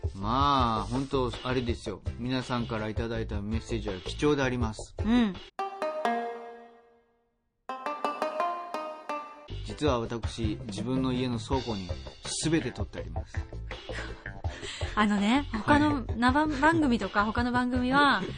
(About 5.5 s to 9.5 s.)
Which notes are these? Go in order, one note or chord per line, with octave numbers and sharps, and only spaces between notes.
G4
D#4
A#3
C4
D4
D4
D#4
F4
D#4
D4